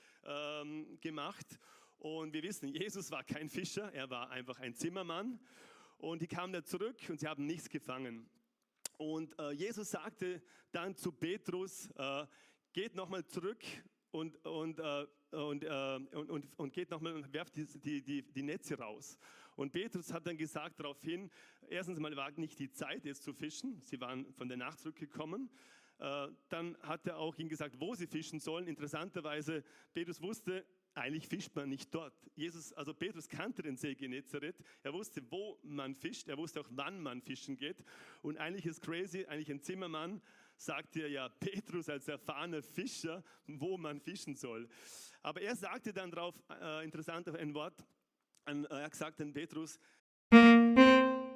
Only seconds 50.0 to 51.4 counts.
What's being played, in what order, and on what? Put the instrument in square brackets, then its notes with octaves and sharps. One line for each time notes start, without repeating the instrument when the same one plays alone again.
[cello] A#3
C4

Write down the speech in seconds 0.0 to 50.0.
ähm, gemacht. Und wir wissen, Jesus war kein Fischer, er war einfach ein Zimmermann. Und die kamen da zurück und sie haben nichts gefangen. Und äh, Jesus sagte dann zu Petrus, äh, geht nochmal zurück und, und, äh, und, äh, und, und, und, geht nochmal und werft die, die, die, Netze raus. Und Petrus hat dann gesagt daraufhin, erstens mal war nicht die Zeit jetzt zu fischen, sie waren von der Nacht zurückgekommen. Äh, dann hat er auch ihnen gesagt, wo sie fischen sollen. Interessanterweise, Petrus wusste, eigentlich fischt man nicht dort. Jesus, also Petrus kannte den See Genezareth. Er wusste, wo man fischt. Er wusste auch, wann man fischen geht. Und eigentlich ist crazy, eigentlich ein Zimmermann sagt dir ja Petrus als erfahrener Fischer, wo man fischen soll. Aber er sagte dann darauf, äh, interessant ein Wort, an, äh, er gesagt an Petrus,